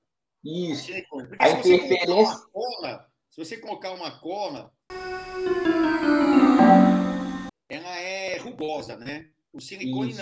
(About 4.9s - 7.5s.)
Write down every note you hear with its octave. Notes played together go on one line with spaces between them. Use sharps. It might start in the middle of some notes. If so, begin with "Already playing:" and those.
Already playing: F#4
F4
E4
D#4
D4
C#4
C4
B3
F#3 A#3 C4 C#4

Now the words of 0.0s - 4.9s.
Isso. Silicone. A se interferência. Você cola, se você colocar uma cola,